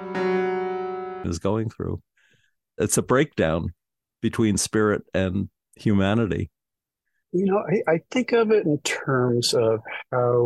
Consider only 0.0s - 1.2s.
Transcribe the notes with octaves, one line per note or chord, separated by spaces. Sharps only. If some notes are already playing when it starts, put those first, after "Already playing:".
Already playing: F#3 G3
F#3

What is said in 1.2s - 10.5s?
is going through. It's a breakdown between spirit and humanity. You know, I, I think of it in terms of how